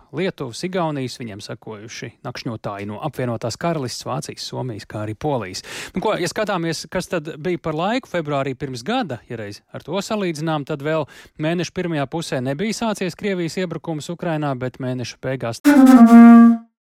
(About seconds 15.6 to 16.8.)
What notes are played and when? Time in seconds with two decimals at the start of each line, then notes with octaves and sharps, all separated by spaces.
15.65 D4
15.76 C4
15.86 C4
15.95 A#3
16.06 A#3